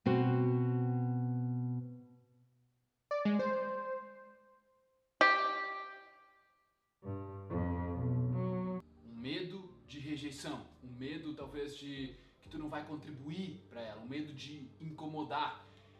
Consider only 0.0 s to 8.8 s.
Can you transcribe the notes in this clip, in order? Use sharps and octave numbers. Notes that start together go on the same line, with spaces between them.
B2 C4 F#4
D5
G#3
C5
G4
G2
F2
B1
F#3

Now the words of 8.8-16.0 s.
um medo de rejeição, um medo talvez de que tu não vai contribuir para ela, um medo de incomodar.